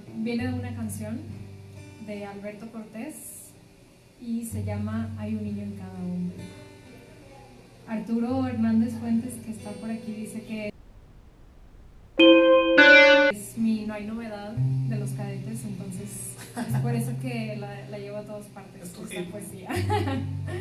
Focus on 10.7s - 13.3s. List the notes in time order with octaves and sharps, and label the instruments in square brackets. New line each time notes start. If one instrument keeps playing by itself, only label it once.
[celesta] E4 D#7 G7 [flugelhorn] C5
[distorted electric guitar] D4 [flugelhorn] C#5 [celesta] F#6 G#6 E7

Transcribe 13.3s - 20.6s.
es mi No hay novedad de los cadetes, entonces es por eso que la, la llevo a todas partes, esta poesía.